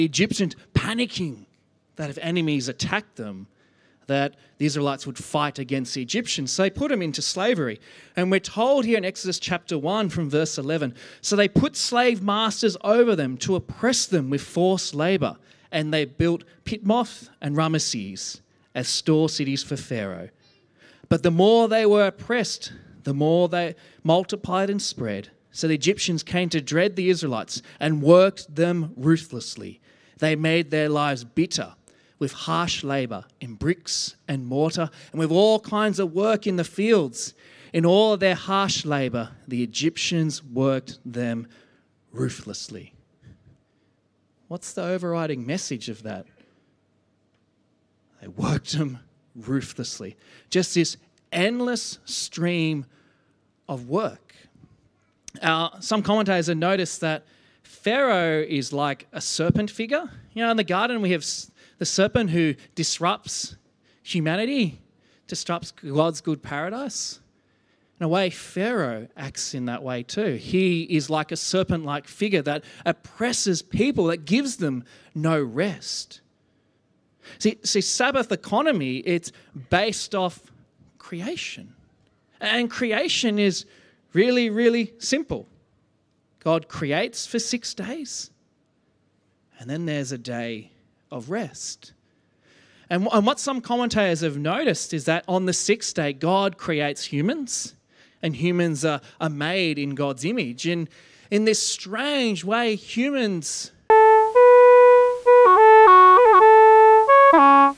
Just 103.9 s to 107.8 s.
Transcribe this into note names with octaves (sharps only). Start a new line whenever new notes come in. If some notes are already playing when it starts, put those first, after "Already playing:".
Already playing: A4
B4
B4
F#4
A4
F#4
B4
A4
F#4
A4
C#5
E4
C#4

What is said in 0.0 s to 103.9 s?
the Egyptians panicking that if enemies attacked them, that the Israelites would fight against the Egyptians. So they put them into slavery. And we're told here in Exodus chapter 1 from verse 11 so they put slave masters over them to oppress them with forced labor. And they built Pithom and Ramesses as store cities for Pharaoh. But the more they were oppressed, the more they multiplied and spread. So the Egyptians came to dread the Israelites and worked them ruthlessly. They made their lives bitter with harsh labor in bricks and mortar and with all kinds of work in the fields. In all their harsh labor, the Egyptians worked them ruthlessly. What's the overriding message of that? They worked them ruthlessly. Just this endless stream of work. Uh, some commentators have noticed that Pharaoh is like a serpent figure. You know, in the garden, we have the serpent who disrupts humanity, disrupts God's good paradise. In a way, Pharaoh acts in that way too. He is like a serpent like figure that oppresses people, that gives them no rest. See, see, Sabbath economy, it's based off creation. And creation is really, really simple. God creates for six days, and then there's a day of rest. And, what some commentators have noticed is that on the sixth day, God creates humans, and humans are, are made in God's image. And in this strange way, humans